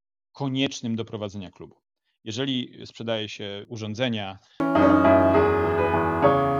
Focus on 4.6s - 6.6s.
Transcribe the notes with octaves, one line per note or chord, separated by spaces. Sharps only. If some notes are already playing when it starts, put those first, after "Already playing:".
Already playing: E3 C#4
F#2 D#4
C#4
D#4
F#2 E4
E2 G#4
E3
B4
E2
C#3 C#5